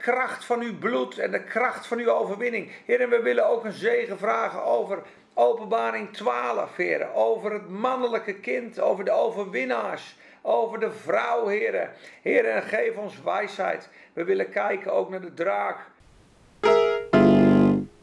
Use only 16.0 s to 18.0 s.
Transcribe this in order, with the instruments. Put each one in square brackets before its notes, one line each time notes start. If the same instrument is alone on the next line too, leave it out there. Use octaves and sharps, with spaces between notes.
[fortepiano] G#4 A#4 E5
[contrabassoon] G1 [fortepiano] E4 F4 G#4